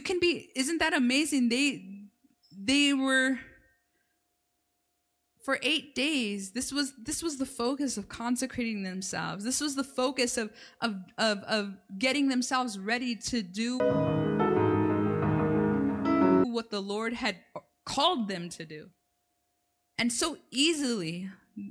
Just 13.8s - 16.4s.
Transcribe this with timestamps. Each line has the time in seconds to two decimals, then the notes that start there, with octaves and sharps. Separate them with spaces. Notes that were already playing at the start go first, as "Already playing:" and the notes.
Already playing: C#3 G#3 B4 D#5
13.90 D#2
14.07 D#2
14.24 G#3
14.39 E3 F#4 A4
14.56 G#2
14.72 G#2
14.89 G#3
15.05 D#3
15.22 D#2
15.39 D#2
15.55 G#3
15.72 C#3
15.88 F#2
16.05 F#2 E4
16.21 F#3